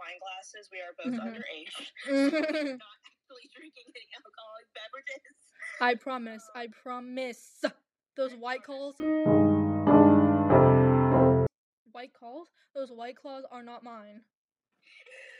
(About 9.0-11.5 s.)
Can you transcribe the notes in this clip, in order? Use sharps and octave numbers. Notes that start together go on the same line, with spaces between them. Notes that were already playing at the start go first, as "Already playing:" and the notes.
Already playing: D#4
G2 D#3 G#3
G2 D#3 G#3 D4
F2 C3 G3
F2 C3 G3 C4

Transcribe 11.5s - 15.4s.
claws, white claws, those white claws are not mine.